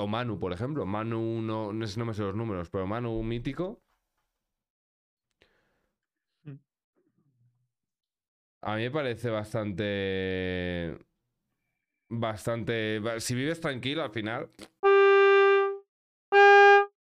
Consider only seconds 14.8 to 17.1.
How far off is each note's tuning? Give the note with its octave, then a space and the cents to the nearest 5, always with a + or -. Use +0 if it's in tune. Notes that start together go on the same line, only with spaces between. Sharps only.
G4 +15
G4 +45